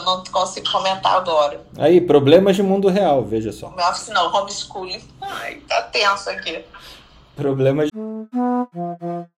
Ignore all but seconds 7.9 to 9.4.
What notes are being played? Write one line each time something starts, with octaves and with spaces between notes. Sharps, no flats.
A3
B3
F3
F3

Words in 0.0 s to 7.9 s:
não consigo comentar agora. Aí, problemas de mundo real, veja só. Home office não, homeschooling. Ai, tá tenso aqui. Problemas